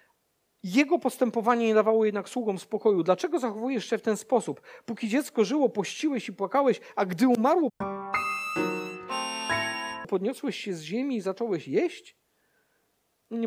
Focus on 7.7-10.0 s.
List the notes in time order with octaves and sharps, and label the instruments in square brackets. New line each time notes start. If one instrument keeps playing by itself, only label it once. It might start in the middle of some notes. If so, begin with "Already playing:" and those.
[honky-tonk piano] G3 [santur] C#6 D6
[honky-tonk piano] D#6 C7 [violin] E6
[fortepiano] D#3 F3 F#3
[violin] A3 F7 [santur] C4 G5
[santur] E4 [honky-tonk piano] G#6 A#6 C#7